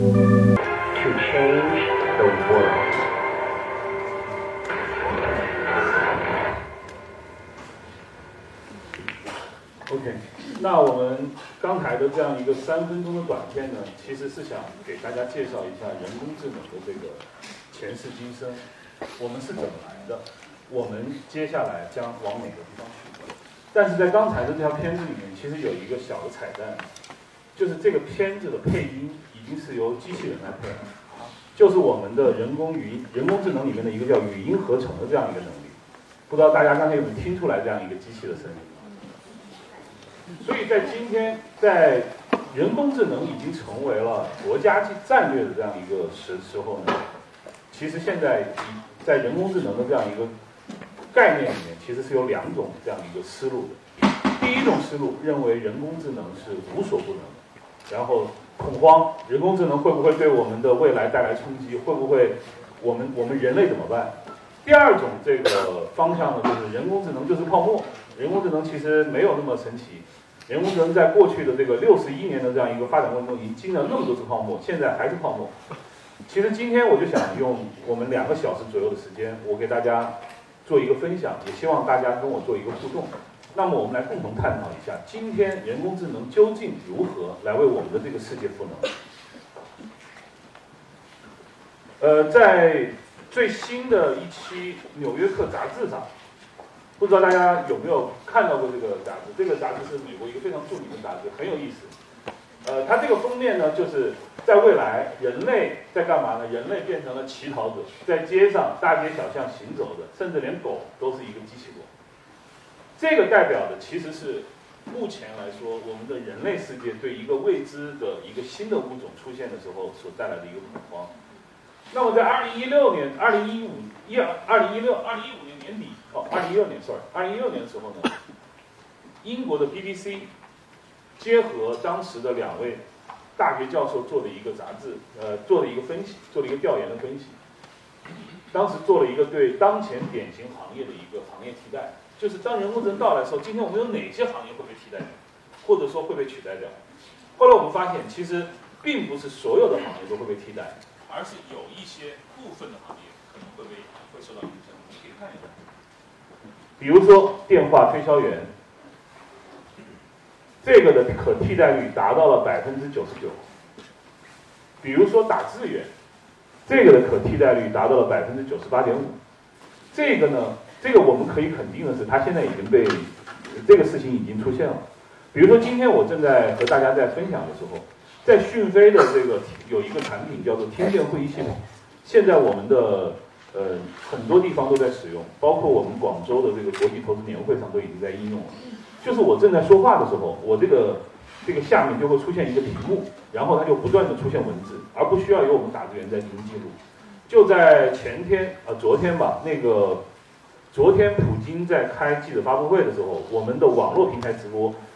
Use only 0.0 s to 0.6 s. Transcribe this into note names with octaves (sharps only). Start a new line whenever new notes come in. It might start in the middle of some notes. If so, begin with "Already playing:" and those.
Already playing: A2 G3 B3
D5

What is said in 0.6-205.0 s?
to change 那我们刚才的这样一个三分钟的短片呢，其实是想给大家介绍一下人工智能的这个前世今生，我们是怎么来的，我们接下来将往哪个地方去。但是在刚才的这条片子里面，其实有一个小的彩蛋，就是这个片子的配音已经是由机器人来配了，就是我们的人工语音、人工智能里面的一个叫语音合成的这样一个能力。不知道大家刚才有没有听出来这样一个机器的声音？所以在今天，在人工智能已经成为了国家级战略的这样一个时时候呢，其实现在在人工智能的这样一个。概念里面其实是有两种这样一个思路的。第一种思路认为人工智能是无所不能，然后恐慌，人工智能会不会对我们的未来带来冲击？会不会我们我们人类怎么办？第二种这个方向呢，就是人工智能就是泡沫，人工智能其实没有那么神奇。人工智能在过去的这个六十一年的这样一个发展过程中，已经经历了那么多次泡沫，现在还是泡沫。其实今天我就想用我们两个小时左右的时间，我给大家。做一个分享，也希望大家跟我做一个互动。那么，我们来共同探讨一下，今天人工智能究竟如何来为我们的这个世界赋能？呃，在最新的一期《纽约客》杂志上，不知道大家有没有看到过这个杂志？这个杂志是美国一个非常著名的杂志，很有意思。呃，它这个封面呢，就是在未来，人类在干嘛呢？人类变成了乞讨者，在街上大街小巷行走的，甚至连狗都是一个机器狗。这个代表的其实是目前来说，我们的人类世界对一个未知的一个新的物种出现的时候所带来的一个恐慌。那么在二零一六年、二零一五、一二、零一六、二零一五年年底，哦，二零一六年，sorry，二零一六年的时候呢，英国的 BBC。结合当时的两位大学教授做的一个杂志，呃，做了一个分析，做了一个调研的分析。当时做了一个对当前典型行业的一个行业替代，就是当人工智能到来的时候，今天我们有哪些行业会被替代掉，或者说会被取代掉？后来我们发现，其实并不是所有的行业都会被替代，而是有一些部分的行业可能会被会受到影响。可以看一下，比如说电话推销员。这个的可替代率达到了百分之九十九。比如说打字员，这个的可替代率达到了百分之九十八点五。这个呢，这个我们可以肯定的是，它现在已经被这个事情已经出现了。比如说今天我正在和大家在分享的时候，在讯飞的这个有一个产品叫做天线会议系统，现在我们的呃很多地方都在使用，包括我们广州的这个国际投资年会上都已经在应用了。就是我正在说话的时候，我这个这个下面就会出现一个屏幕，然后它就不断的出现文字，而不需要由我们打字员在进行记录。就在前天啊，昨天吧，那个昨天普京在开记者发布会的时候，我们的网络平台直播，